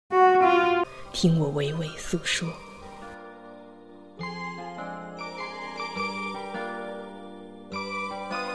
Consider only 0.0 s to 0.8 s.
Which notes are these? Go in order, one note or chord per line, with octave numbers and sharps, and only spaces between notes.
F#4
F4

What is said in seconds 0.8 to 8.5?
听我娓娓诉说。